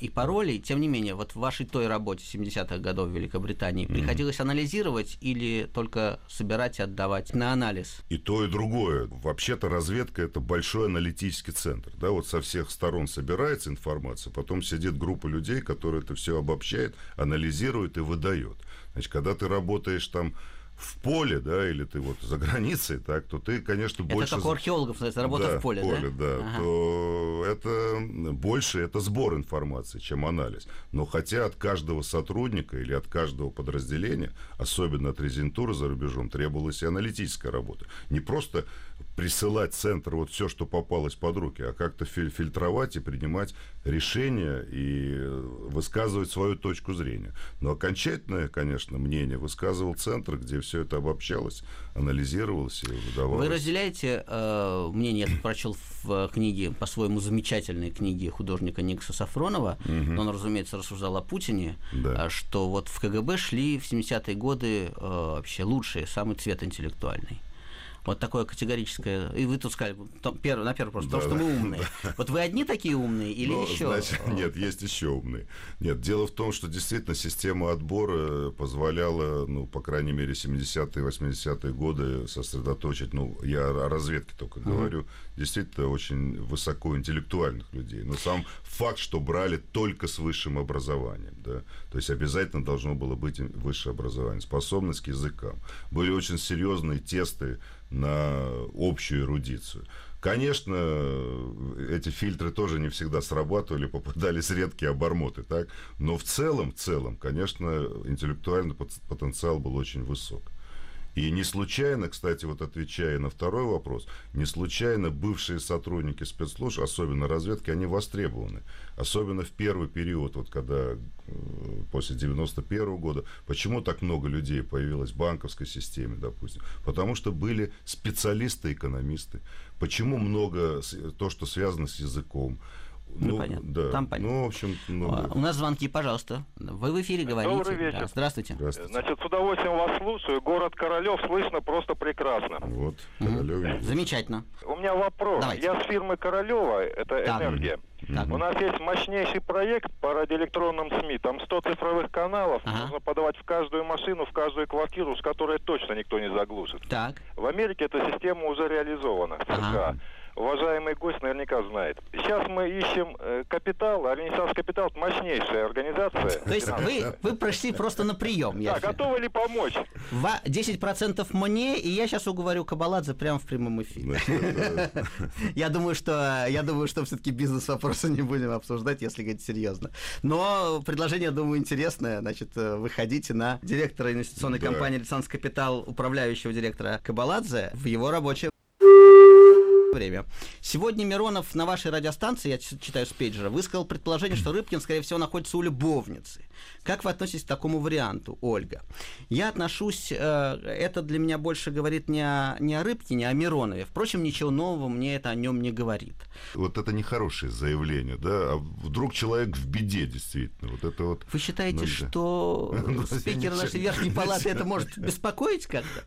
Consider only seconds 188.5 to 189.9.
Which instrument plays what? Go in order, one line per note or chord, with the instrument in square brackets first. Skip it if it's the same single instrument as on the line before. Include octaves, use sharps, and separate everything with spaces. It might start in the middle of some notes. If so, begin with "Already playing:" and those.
[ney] G4